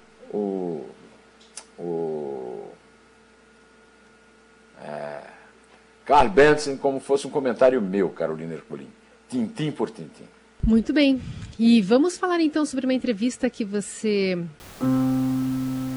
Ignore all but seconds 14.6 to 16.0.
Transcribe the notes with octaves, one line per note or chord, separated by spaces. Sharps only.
C3 C4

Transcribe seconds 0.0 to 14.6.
o. o é, Carl Bernstein como fosse um comentário meu, Carolina Ercolim. Tintim por tintim. Muito bem. E vamos falar então sobre uma entrevista que você